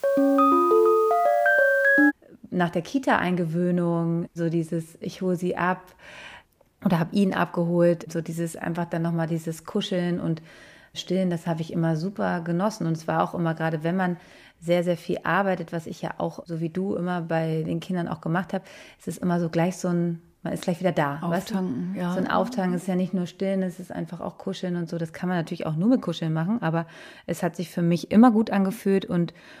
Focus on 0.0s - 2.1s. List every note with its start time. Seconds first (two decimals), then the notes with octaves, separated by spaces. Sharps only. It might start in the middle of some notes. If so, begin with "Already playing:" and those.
0.04 C#5
0.17 C#4
0.38 D#6
0.52 F4
0.71 A4
0.86 D#6
1.11 F5
1.25 D5
1.46 G6
1.58 C#5
1.85 G#6
1.98 D4